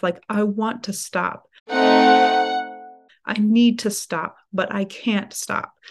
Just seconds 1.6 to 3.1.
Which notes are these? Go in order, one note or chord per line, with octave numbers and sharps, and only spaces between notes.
A3 C4 D#4 F#5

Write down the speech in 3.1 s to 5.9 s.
I need to stop but i can't stop.